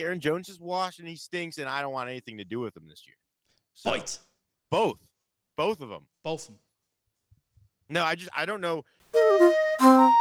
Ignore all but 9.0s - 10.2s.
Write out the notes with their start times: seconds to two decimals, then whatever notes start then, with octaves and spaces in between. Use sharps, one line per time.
9.14 A#4 D#5
9.22 A4
9.30 G4
9.39 F4
9.80 C4 C6
9.97 A#5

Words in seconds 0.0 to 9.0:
Aaron Jones is washed and he stinks, and I don't want anything to do with him this year. So, Fight both, both of them. both of them. No, I just I don't know.